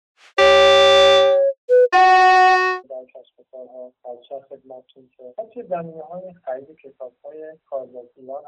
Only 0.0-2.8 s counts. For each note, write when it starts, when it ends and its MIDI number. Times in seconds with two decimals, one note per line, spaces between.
0.38 1.40 67
0.38 1.49 73
1.70 1.85 71
1.93 2.74 66
1.93 2.54 78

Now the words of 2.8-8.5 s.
در و کارها از چه خدمتتون که حتی زمینه های خرید کتاب های کارگردان